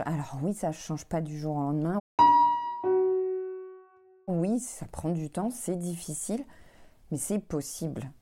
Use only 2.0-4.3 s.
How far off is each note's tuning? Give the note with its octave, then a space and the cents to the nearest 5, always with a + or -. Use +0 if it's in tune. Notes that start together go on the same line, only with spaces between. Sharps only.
A#5 +45
F#4 +20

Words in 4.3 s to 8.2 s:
Oui, ça prend du temps, c'est difficile, mais c'est possible.